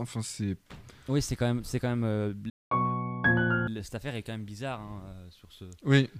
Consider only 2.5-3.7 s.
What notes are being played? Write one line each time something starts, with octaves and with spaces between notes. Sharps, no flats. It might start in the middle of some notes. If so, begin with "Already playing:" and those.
B2 F#3 C#6
A#2 F3 G#6
F#6
F6